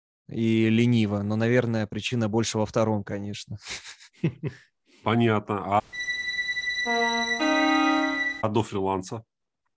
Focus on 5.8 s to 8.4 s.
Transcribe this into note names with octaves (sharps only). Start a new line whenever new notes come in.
B6
A#3
C#4 D#4 G5